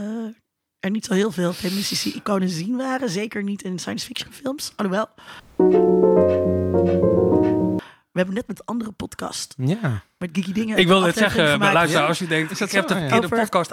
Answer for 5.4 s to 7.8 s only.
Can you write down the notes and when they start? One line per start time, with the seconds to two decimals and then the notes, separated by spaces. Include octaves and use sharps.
5.59 F#3 D#4 F#4
5.73 F4 A4
5.88 F#3
6.03 A4 C5
6.16 F#2 C5 D#5
6.45 F#2
6.74 F3 A#4 C#5
6.88 A#4 C#5
7.02 A2 A4 C5
7.16 F#4 A#4
7.31 F#3 D#4 F#4
7.60 F#3